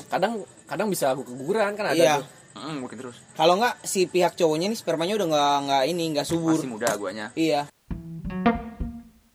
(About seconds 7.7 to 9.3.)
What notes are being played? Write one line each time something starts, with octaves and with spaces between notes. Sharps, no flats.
E3
G3
F#3
A#3
A3
A#3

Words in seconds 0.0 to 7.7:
Kadang kadang bisa keguguran kan ada iya. tuh. Hmm, bikin terus. Kalau nggak si pihak cowoknya nih spermanya udah nggak nggak ini nggak subur. Masih muda guanya. Iya.